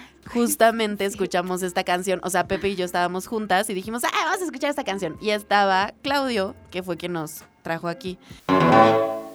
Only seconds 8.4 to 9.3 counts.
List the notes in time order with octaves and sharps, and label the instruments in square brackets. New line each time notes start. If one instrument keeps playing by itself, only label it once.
[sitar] F#2
E2
A2